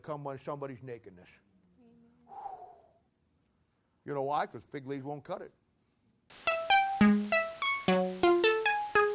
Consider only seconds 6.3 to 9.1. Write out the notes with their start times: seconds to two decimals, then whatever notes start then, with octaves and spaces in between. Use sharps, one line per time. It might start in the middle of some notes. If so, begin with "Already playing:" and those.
6.47 E5
6.70 G5
7.01 G#3
7.32 E5
7.62 C#6
7.88 F#3
8.23 F4
8.44 A4
8.66 G#5
8.95 G#4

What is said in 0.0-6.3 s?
come by somebody's nakedness. You know why? Because fig leaves won't cut it.